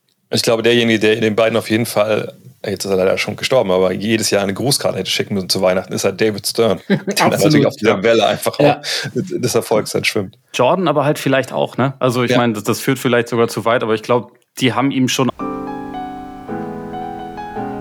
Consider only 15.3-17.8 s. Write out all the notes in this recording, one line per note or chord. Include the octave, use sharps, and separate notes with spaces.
D3 G3 C4 D6
G#5
F#5
A2 E3 G#3 B3 G5
F#5
G5
F#5
G#5
B2 G#3 C#4 G5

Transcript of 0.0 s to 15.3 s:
Ich glaube, derjenige, der den beiden auf jeden Fall, jetzt ist er leider schon gestorben, aber jedes Jahr eine Grußkarte hätte schicken müssen zu Weihnachten, ist halt David Stern. der natürlich auf dieser Welle einfach ja. des Erfolgs dann schwimmt. Jordan aber halt vielleicht auch, ne? Also ich ja. meine, das, das, führt vielleicht sogar zu weit, aber ich glaube, die haben ihm schon